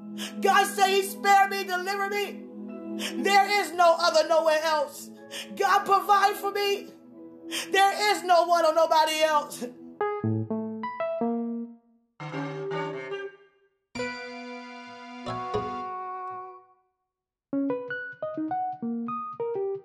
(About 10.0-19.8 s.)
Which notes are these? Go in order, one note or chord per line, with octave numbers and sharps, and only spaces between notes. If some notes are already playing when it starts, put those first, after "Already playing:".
G#4
A2
A3
B5
E5
A#3
D3
D3 C#4 G4
D#3 D4 C#5
C3
G4
B3 B4 F5 A#5 D7
F#4 D5 E5 G#5
G2 D4 G#4
C#4
B4
F#6
D#5
D#4
F#5
A#3
D#6
A#4
G4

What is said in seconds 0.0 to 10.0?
God say he me, deliver me. There is no other nowhere else. God provide for me. There is no one or nobody else.